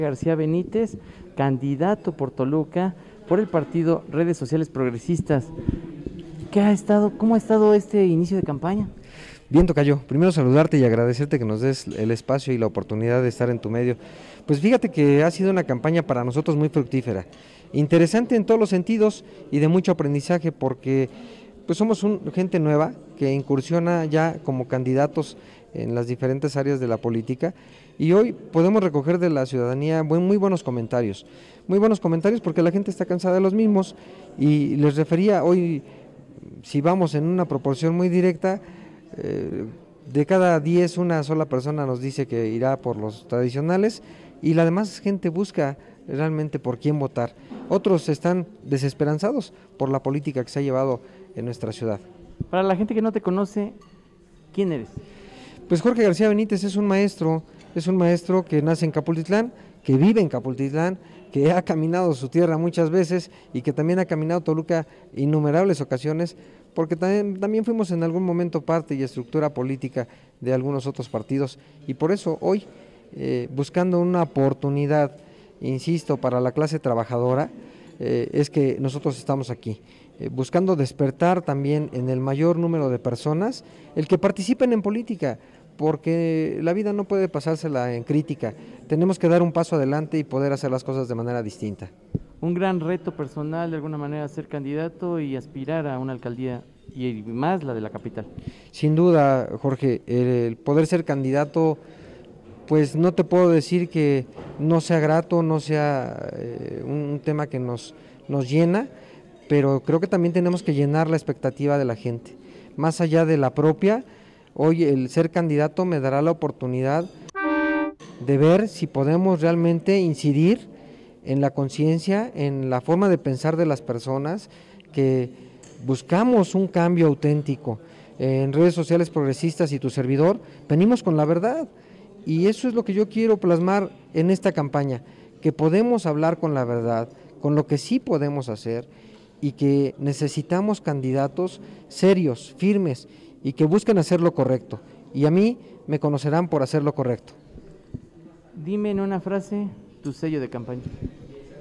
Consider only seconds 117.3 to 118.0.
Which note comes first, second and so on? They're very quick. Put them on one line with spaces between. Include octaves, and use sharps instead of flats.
G4 D#4 D4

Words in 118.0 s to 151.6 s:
de ver si podemos realmente incidir en la conciencia, en la forma de pensar de las personas, que buscamos un cambio auténtico. En redes sociales progresistas y tu servidor, venimos con la verdad. Y eso es lo que yo quiero plasmar en esta campaña, que podemos hablar con la verdad, con lo que sí podemos hacer y que necesitamos candidatos serios, firmes y que busquen hacer lo correcto. Y a mí me conocerán por hacer lo correcto. Dime en una frase tu sello de campaña.